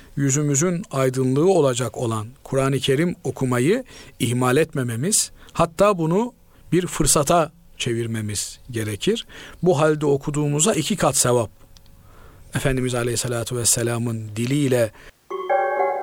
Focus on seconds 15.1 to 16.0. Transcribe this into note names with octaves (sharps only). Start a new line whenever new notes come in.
F#4 G4 C#6
G#4 B4 C#5 D5 G5 G#5
G4 B4 F#5